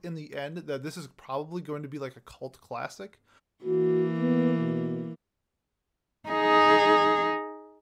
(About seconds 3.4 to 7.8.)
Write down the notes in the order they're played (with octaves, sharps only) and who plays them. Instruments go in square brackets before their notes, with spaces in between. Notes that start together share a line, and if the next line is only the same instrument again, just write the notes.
[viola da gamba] E3 A#3 [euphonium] F#4
[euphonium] B3
B2
[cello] D#4 G#4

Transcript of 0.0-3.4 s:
in the end that this is probably going to be like a cult classic